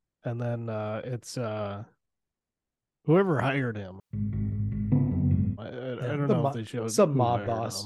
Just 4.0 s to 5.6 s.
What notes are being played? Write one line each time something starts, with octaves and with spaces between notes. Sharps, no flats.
G#1
G#1
G#1
G#1
C#3 B3
F#2
G#1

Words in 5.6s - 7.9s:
I, I, I don't know mo- if they showed some mob boss.